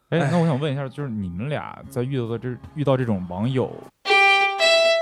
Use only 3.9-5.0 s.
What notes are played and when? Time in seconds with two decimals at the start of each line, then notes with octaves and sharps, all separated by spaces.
4.06 G4
4.59 E5